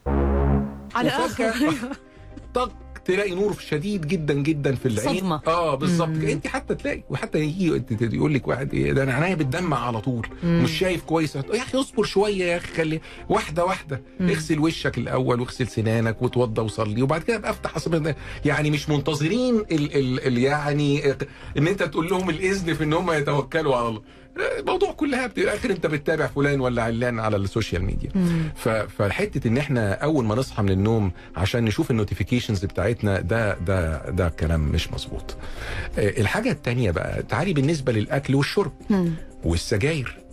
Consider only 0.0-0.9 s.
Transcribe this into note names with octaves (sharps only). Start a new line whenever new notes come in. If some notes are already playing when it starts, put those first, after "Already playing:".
C#2